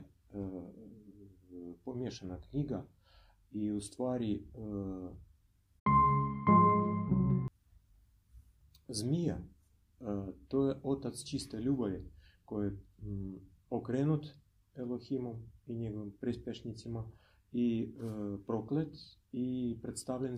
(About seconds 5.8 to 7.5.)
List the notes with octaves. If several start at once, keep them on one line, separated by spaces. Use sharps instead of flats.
C#2 C#3 G#3 C6
G#2 F3 G#3 C6
C2 C3 F#3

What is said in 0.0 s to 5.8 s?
e, pomiješana knjiga i u stvari e,